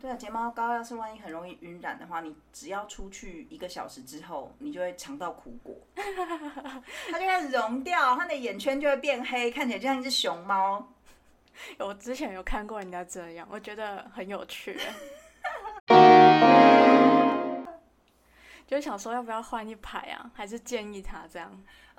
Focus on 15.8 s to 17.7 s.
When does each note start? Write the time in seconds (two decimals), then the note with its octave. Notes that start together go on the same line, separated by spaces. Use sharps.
15.90 A#3 D#4 F#4 G4 A#4
16.42 A#3 C4 C#4 F4 G#4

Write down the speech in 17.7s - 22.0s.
就想说要不要换一排啊？还是建议他这样？